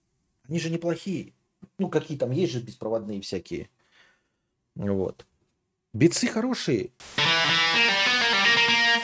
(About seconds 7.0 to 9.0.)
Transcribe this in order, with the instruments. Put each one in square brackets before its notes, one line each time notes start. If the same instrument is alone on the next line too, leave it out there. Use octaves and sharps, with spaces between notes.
[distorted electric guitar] D3
E3
D3
E3
A#3
G3
B3
A#3
G3
A#3
A#3
A#3